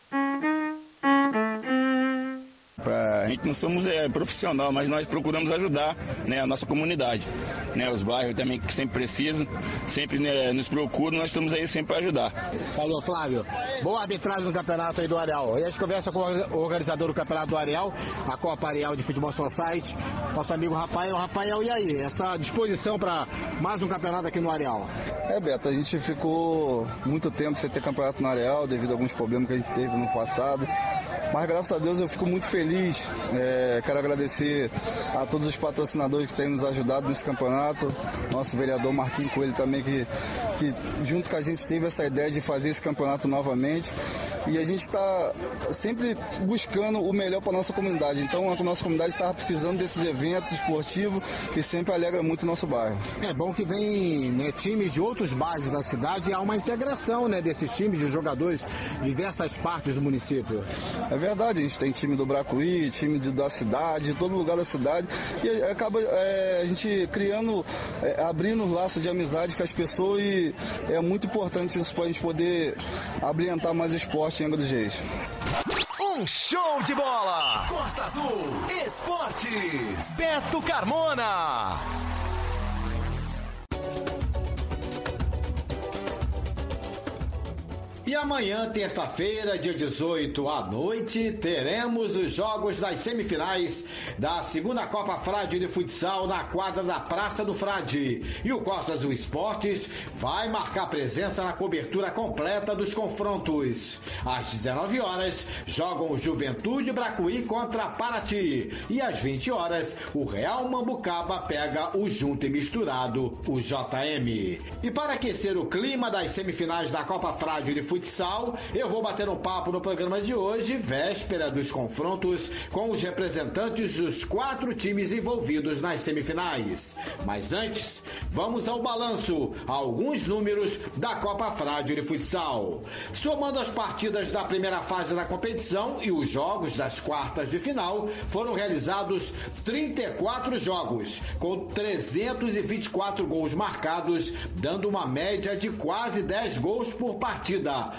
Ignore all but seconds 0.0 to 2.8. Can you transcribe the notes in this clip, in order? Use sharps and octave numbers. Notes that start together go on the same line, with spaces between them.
C#4
D#4
C#4
A3
C4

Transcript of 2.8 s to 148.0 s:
Pra, a gente não somos é, profissional, mas nós procuramos ajudar né, a nossa comunidade. Né, os bairros também que sempre precisam, sempre né, nos procuram, nós estamos aí sempre para ajudar. Falou, Flávio. Boa arbitragem no campeonato aí do Areal. E a gente conversa com o organizador do campeonato do Areal, a Copa Areal de Futebol Society, nosso amigo Rafael. Rafael, e aí? Essa disposição para mais um campeonato aqui no Areal? É, Beto, a gente ficou muito tempo sem ter campeonato no Areal devido a alguns problemas que a gente teve no passado. Mas graças a Deus eu fico muito feliz. É, quero agradecer a todos os patrocinadores que têm nos ajudado nesse campeonato. Nosso vereador Marquinhos Coelho também, que, que junto com a gente teve essa ideia de fazer esse campeonato novamente. E a gente está sempre buscando o melhor para nossa comunidade. Então a nossa comunidade estava precisando desses eventos esportivos que sempre alegra muito o nosso bairro. É bom que vem né, times de outros bairros da cidade e há uma integração né, desses times de jogadores de diversas partes do município. É verdade, a gente tem time do Bracuí, time de, da cidade, de todo lugar da cidade, e acaba é, a gente criando, é, abrindo laços de amizade com as pessoas e é muito importante isso para a gente poder abrilhantar mais o esporte em Angra dos Reis. Um show de bola! Costa Azul Esportes! Beto Carmona! E amanhã, terça-feira, dia 18 à noite, teremos os jogos das semifinais da segunda Copa Frade de Futsal na quadra da Praça do Frade. E o Costa Azul Esportes vai marcar presença na cobertura completa dos confrontos. Às 19 horas, jogam o Juventude Bracuí contra Paraty. E às 20 horas, o Real Mambucaba pega o junto e misturado, o JM. E para aquecer o clima das semifinais da Copa Frade de futsal, eu vou bater um papo no programa de hoje, véspera dos confrontos, com os representantes dos quatro times envolvidos nas semifinais. Mas antes, vamos ao balanço, alguns números da Copa Frade de Futsal. Somando as partidas da primeira fase da competição e os jogos das quartas de final, foram realizados 34 jogos, com 324 gols marcados, dando uma média de quase 10 gols por partida.